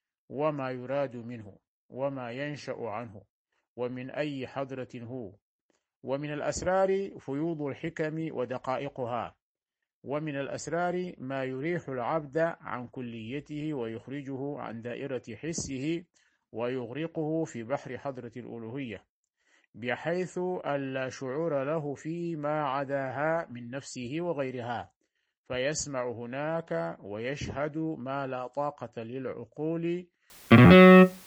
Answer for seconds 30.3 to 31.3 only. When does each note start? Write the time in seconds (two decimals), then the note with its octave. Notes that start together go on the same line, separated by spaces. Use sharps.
30.52 A#2
30.58 B2
30.64 F2
30.71 F#3